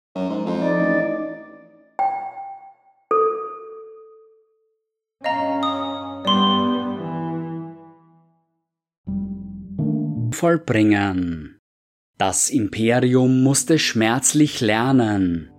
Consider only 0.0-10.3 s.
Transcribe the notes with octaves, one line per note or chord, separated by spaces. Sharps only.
F#2
G#2
F2
D#4 D5
A1
G5
A4
G2 C#4 D#5 F5 A#5
D#6
G2 G3 B3 D5 C6
E3
F1 G3
D#3 A3 A#3 D4
A#2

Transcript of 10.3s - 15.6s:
vollbringen. Das Imperium musste schmerzlich lernen,